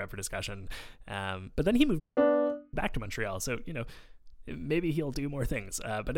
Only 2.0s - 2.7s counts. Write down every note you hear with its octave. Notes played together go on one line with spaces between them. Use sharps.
B3 D4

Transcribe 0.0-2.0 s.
Ever Discussion. Um, but then he moved